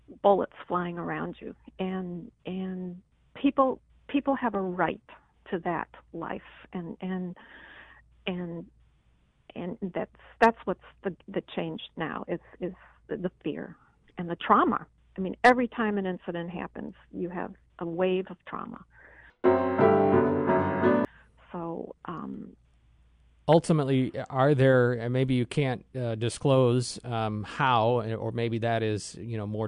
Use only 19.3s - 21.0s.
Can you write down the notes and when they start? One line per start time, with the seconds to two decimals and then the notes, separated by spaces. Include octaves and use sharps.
19.44 F#2 F#3 C4 F#4
19.79 G2 D3 A3 E4 G4
20.12 F#2 D3 F#3 B3
20.47 G1 F#2 F#3
20.81 A2 F#3 B3 D4